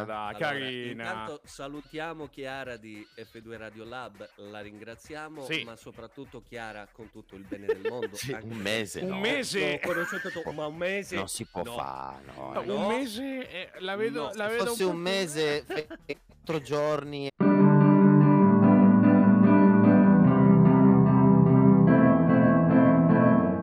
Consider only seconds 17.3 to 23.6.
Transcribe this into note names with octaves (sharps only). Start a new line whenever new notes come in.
G3 D4
D3
G3 D4
D3
G3 D4
A2
G3 B3 D4
A2
G3 B3 D4
A2
G3 B3 D4
A2
G3 B3 D4
E2
C3 G3
E2
C3 G3
E2
C3 G3
E2
C3 G3
E2
B2 A3 C4 E4
E2
B2 A3 C4 E4
E2
B2 A3 C4 E4
E2
B2 A3 C4 E4
F#2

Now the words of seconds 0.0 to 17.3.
Allora, carina. Intanto salutiamo Chiara di F2 Radio Lab, la ringraziamo, Sì. ma soprattutto Chiara con tutto il bene del mondo. Sì, Anche un mese. Un no. mese. Conosciuto to- ma un mese Non si può no. fare. No, No, no. Un mese eh, la vedo, No, la Se vedo fosse po' un mese, quattro giorni